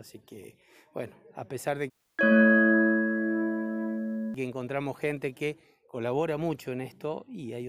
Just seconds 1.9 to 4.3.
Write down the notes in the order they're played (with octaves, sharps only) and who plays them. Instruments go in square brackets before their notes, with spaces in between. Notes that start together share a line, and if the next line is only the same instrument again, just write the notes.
[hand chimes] A3 C#5 G#6 [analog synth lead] E4